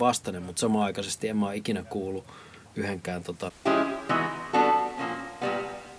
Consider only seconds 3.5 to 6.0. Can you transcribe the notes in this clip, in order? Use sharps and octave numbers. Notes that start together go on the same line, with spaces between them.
F3 G#3 C#4 E4 G4
E3 G#3 B3 D#4 F#4
G3 B3 D4 F#4 A4
A#2 F3 A#3 C#4
A#2 G3 B3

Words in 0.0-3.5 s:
vastainen, mutta samaaikaisesti en mä ole ikinä kuullut yhdenkään tota